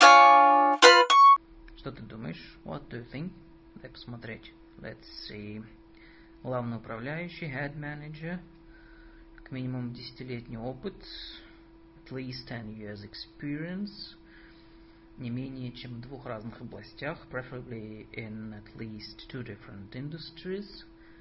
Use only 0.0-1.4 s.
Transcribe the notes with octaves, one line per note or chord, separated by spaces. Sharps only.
D4 F4 C#5 G#5
F4 B4 B5 F6
C#6